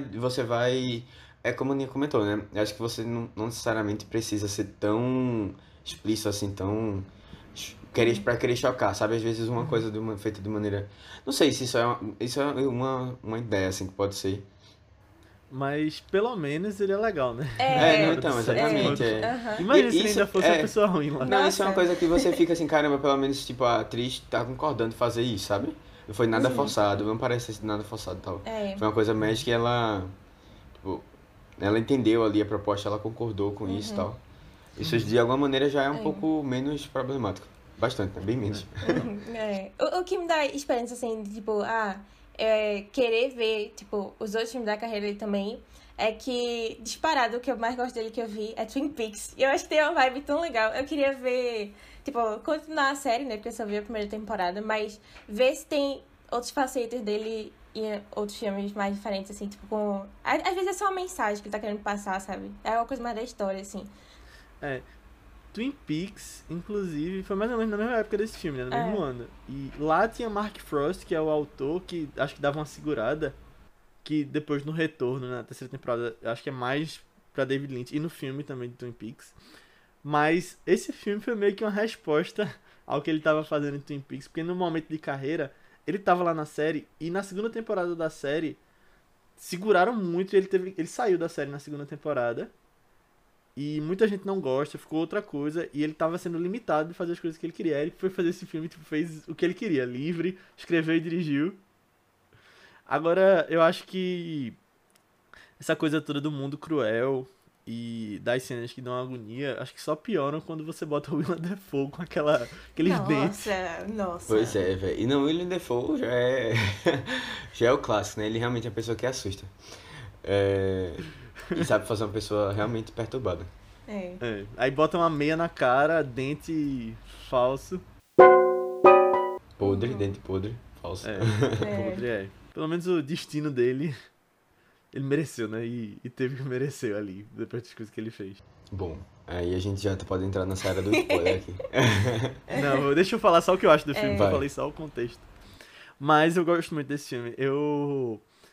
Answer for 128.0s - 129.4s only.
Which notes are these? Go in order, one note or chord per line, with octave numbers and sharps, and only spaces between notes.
F#4 C5 F#5 C6
F#4 C#5 D5 G5 B5 D#6
B5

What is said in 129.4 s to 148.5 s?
Podre, Uhum. dente podre, falso. É, É. podre é. Pelo menos o destino dele, ele mereceu, né? E, e teve que merecer ali, depois das coisas que ele fez. Bom, aí a gente já pode entrar nessa área do spoiler aqui. Não, deixa eu falar só o que eu acho do filme, É. eu falei só o contexto. Mas eu gosto muito desse filme. Eu.